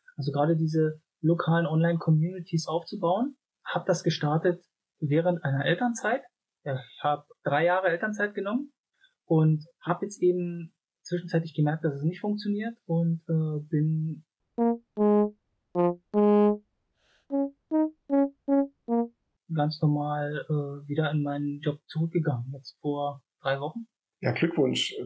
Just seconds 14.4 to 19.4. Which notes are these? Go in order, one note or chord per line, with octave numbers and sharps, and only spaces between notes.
A#3
G#3
F3
G#3
C#4
D#4
C#4
C#4
A#3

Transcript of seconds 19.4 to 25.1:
ganz normal äh, wieder in meinen Job zurückgegangen, jetzt vor drei Wochen. Ja, Glückwunsch.